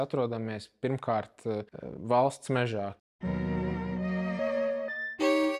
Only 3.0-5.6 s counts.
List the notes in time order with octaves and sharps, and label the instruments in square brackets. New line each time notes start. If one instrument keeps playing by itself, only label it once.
[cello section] D#2 B2 A#4 [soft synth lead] F#3
[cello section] A#3 D#5
[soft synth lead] C#5
A6
[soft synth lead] D#4 [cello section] G4 [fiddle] C#5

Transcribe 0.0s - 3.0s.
atrodamies pirmkārt eh, valsts mežā.